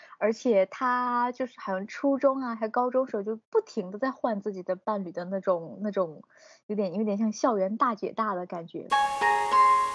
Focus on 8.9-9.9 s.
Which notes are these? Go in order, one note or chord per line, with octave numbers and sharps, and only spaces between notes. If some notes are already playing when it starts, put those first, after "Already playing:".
C#5 G#5
G#4 A#5
C#5 C6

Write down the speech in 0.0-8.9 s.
而且她就是好像初中啊，还高中时候就不停的在换自己的伴侣的那种那种，有点有点像校园大姐大的感觉。